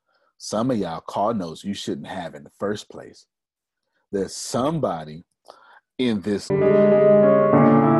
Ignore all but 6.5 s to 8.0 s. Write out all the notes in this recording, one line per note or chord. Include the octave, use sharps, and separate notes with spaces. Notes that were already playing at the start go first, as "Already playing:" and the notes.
Already playing: D3 G3
G#3
G#3
C#4
A#2 D3
E4